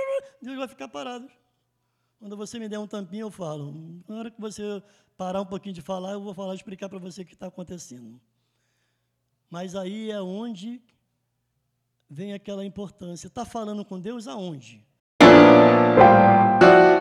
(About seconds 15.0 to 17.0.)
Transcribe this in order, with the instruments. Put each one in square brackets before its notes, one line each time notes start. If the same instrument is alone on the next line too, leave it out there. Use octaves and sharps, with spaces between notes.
[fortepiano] A#2 F3 [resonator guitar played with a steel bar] B3 C#4 D4 [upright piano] E4 A4 C#5
[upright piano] A2 G3 F4 [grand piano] C5 G5
[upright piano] F3 E4 D5 [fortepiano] F#4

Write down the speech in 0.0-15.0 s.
Deus vai ficar parado. Quando você me der um tampinho, eu falo. Na hora que você parar um pouquinho de falar, eu vou falar, explicar para você o que está acontecendo. Mas aí é onde vem aquela importância. Está falando com Deus aonde?